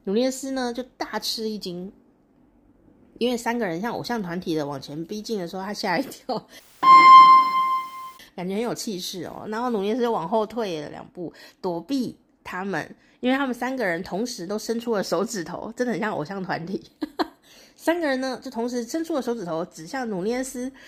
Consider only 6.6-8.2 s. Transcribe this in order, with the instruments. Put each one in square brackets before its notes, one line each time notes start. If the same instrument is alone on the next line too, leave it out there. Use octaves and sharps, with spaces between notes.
[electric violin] C6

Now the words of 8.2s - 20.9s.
感觉很有气势哦。然后努涅斯就往后退了两步，躲避他们。因为他们三个人同时都伸出了手指头，真的很像偶像团体。三个人呢，就同时伸出了手指头指向努涅斯，